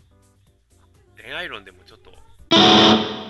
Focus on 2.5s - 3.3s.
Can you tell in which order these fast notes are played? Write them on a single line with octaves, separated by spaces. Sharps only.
E4 G#3 F#4 A3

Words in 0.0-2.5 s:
う、恋愛論でもちょっと